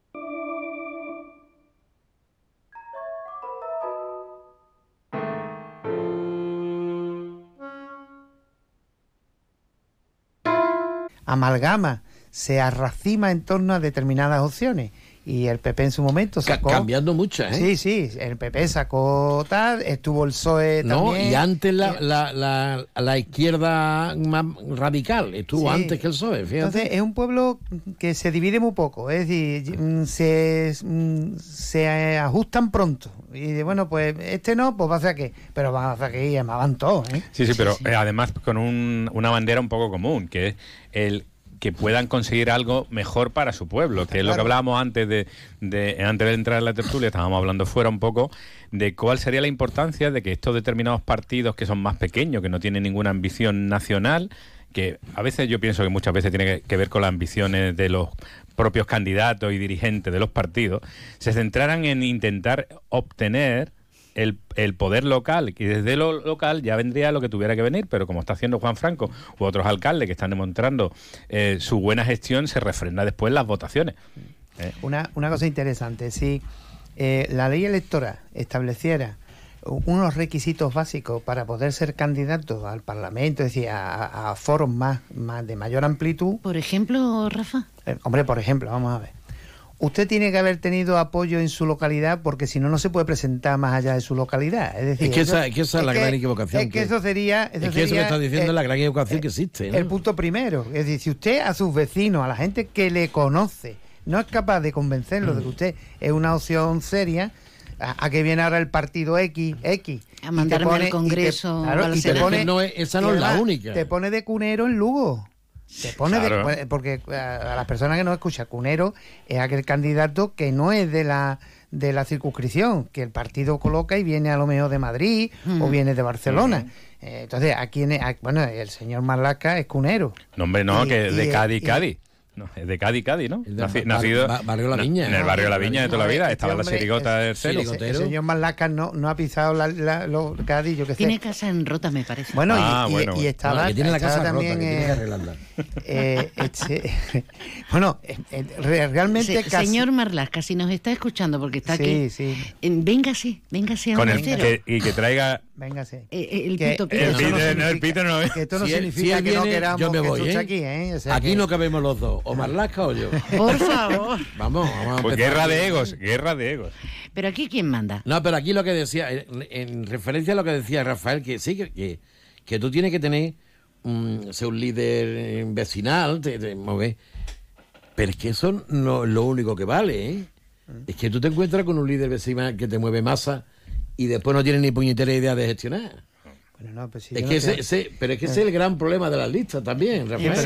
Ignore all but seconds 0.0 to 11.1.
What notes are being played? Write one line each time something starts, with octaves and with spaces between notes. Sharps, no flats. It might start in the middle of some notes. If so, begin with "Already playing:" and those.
D4 E4 D6
A#5 G#6
C#5 E5 C#6 G#6
F#5 D6
A#4 C5 F#5 B5
B4 E5 A#5 E6
F#4 B4 D#5 A5 B5 D#6
G#2 D#3 A3
A1 C#3 F3 A4
C#4
E4 F4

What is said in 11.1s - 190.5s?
amalgama, se arracima en torno a determinadas opciones. Y el PP en su momento sacó. cambiando muchas, ¿eh? Sí, sí, el PP sacó tal, estuvo el PSOE No, también. y antes la, la, la, la izquierda más radical estuvo Sí. antes que el PSOE, fíjate. Entonces es un pueblo que se divide muy poco, es decir, mm, se, mm, se ajustan pronto. Y de, bueno, pues este no, pues va a hacer aquí, pero van a hacer aquí y además van todos. ¿eh? Sí, sí, pero eh, además con un- una bandera un poco común, que es el que puedan conseguir algo mejor para su pueblo, que es lo que hablábamos antes de, de- antes de entrar en la tertulia, estábamos hablando fuera un poco de cuál sería la importancia de que estos determinados partidos que son más pequeños, que no tienen ninguna ambición nacional, que a veces yo pienso que muchas veces tiene que, que ver con las ambiciones de los propios candidatos y dirigentes de los partidos, se centraran en intentar obtener el, el poder local, y desde lo local ya vendría lo que tuviera que venir, pero como está haciendo Juan Franco u otros alcaldes que están demostrando eh, su buena gestión, se refrenda después las votaciones. Eh, Una, una cosa interesante, si eh, la ley electoral estableciera unos requisitos básicos para poder ser candidato al Parlamento, es decir, a, a foros más, más de mayor amplitud. Por ejemplo, Rafa. Eh, hombre, por ejemplo, vamos a ver. Usted tiene que haber tenido apoyo en su localidad porque si no, no se puede presentar más allá de su localidad. Es decir, Es que eso- esa, es que esa es la que- gran equivocación. Es que eso sería. eso es que eso que está diciendo eh, es la gran equivocación que existe. ¿no? el punto primero. Es decir, si usted a sus vecinos, a la gente que le conoce, no es capaz de convencerlos de que usted es una opción seria, ¿a, a qué viene ahora el partido X? X A mandarme al y te- Congreso, claro, y te pone, No es- esa no es la única. Te pone de cunero en Lugo. Te pone de- porque a a las personas que no escuchan, cunero es aquel candidato que no es de la de la circunscripción, que el partido coloca y viene a lo mejor de Madrid o Mm. viene de Barcelona. Eh, entonces, aquí en, a- bueno, el señor Marlaca es cunero. no, hombre, no, Y- que de y- Cádiz, y- Cádiz. No, es de Cádiz, Cádiz, ¿no? El de Naci- Bar- nacido Bar- Barrio La Viña. En el barrio La Viña de toda la vida. Este Estaba la chirigota el- del celo. El, señor Marlaca no, no ha pisado la, Cádiz, yo qué sé. Tiene casa en Rota, me parece. Bueno, y- Ah, y, bueno, y bueno. estaba, que tiene la casa también. rota, que tiene que eh, arreglarla. eh, este- bueno, eh, re- realmente Se- casi. Señor Marlasca, si nos está escuchando porque está Sí, aquí, sí. eh, véngase, véngase a Con el, Cero. que- y que traiga Véngase. Eh, eh, el Que- pito, pito. que el no no, el Peter no es. Que esto no Si él- significa si él que no viene, queramos yo me que voy, ¿eh? aquí, ¿eh? O sea Aquí que- no cabemos los dos, o Marlasca o yo. Por favor. Vamos, vamos a Pues guerra de egos, guerra de egos. Pero aquí, ¿quién manda? No, pero aquí lo que decía, en, en referencia a lo que decía Rafael, que sí, que, que, que tú tienes que tener un, ser un líder vecinal, te, te mueve. Pero es que eso no es lo único que vale, ¿eh? Es que tú te encuentras con un líder vecinal que te mueve masa y después no tienes ni puñetera idea de gestionar. Bueno, no, pues sí, es que no ese, ese- pero es que ese es el gran problema de las listas también, Rafael.